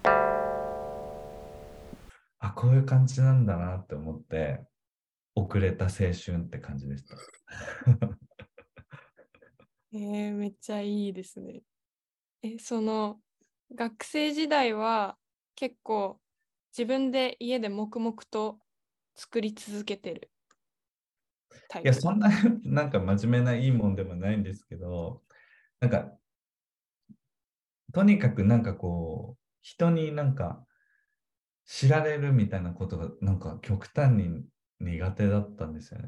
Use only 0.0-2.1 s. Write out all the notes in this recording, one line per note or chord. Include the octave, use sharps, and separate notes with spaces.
D2 G3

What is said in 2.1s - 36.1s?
あ、こういう感じなんだなって思って、遅れた青春って感じでした。えー、めっちゃいいですね。え、その学生時代は結構自分で家で黙々と作り続けてるいや、そんな、なんか真面目ないいもんでもないんですけど、なんか、とにかくなんかこう、人になんか知られるみたいなことがなんか極端に苦手だったんですよね。